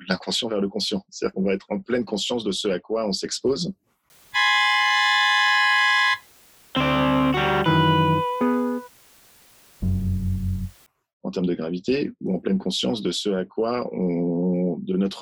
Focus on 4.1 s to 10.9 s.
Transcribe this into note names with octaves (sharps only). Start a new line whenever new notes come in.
G#5 B5 C6 A6
D2 C4 D5
G3 F#4
F#2 D#3 E3 B4
B3 G#4
F1 F#2